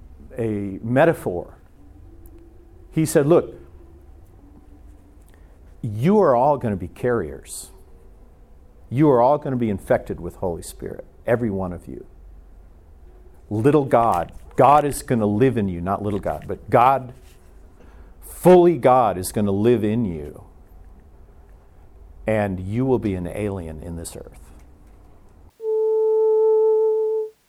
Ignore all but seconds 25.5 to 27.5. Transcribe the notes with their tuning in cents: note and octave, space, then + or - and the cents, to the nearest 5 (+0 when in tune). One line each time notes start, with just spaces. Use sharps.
A4 -10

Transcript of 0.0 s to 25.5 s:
a metaphor. He said, look, you are all going to be carriers. You are all going to be infected with Holy Spirit, every one of you. Little God, God is going to live in you, not little God, but God, fully God, is going to live in you. And you will be an alien in this earth.